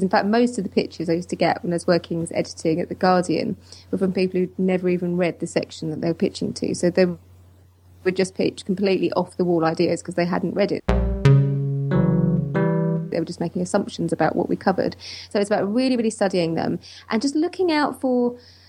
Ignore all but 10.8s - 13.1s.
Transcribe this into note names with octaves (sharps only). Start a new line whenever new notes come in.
A#1 G3
C#3
C2 E3 F#3
E3 G3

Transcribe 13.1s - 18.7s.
They were just making assumptions about what we covered. So it's about really, really studying them and just looking out for